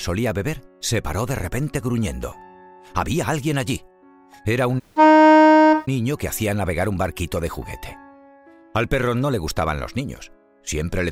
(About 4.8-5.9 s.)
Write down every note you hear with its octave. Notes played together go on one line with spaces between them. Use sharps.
D#4